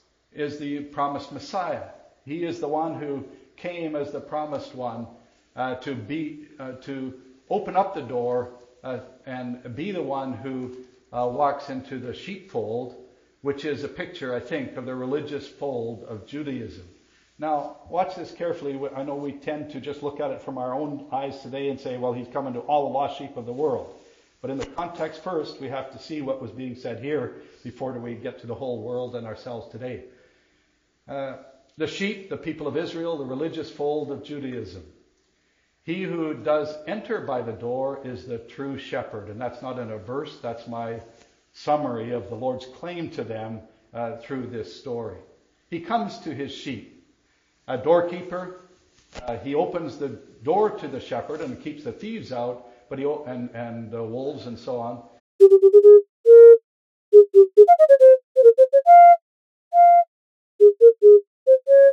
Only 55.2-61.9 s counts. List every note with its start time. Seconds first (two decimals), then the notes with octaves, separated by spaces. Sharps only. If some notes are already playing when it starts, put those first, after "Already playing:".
55.40 G4
55.50 G4
55.62 G4
55.72 G#4
55.83 G#4
56.26 A#4
57.13 G#4
57.34 G4
57.57 G#4
57.67 F5
57.78 D#5
57.89 C#5
58.00 C5
58.36 C5
58.43 A#4
58.58 C5
58.72 C#5
58.86 F5
59.73 F5
60.60 G#4
60.81 A#4
61.02 G#4
61.47 C5
61.68 C#5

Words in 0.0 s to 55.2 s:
is the promised Messiah. He is the one who came as the promised one uh, to be uh, to open up the door uh, and be the one who uh, walks into the sheepfold, which is a picture, I think, of the religious fold of Judaism. Now, watch this carefully. I know we tend to just look at it from our own eyes today and say, well, he's coming to all the lost sheep of the world. But in the context first, we have to see what was being said here before we get to the whole world and ourselves today. Uh, the sheep, the people of Israel, the religious fold of Judaism. He who does enter by the door is the true shepherd. And that's not in a verse, that's my summary of the Lord's claim to them uh, through this story. He comes to his sheep. A doorkeeper, uh, he opens the door to the shepherd and keeps the thieves out, but he and and the wolves and so on.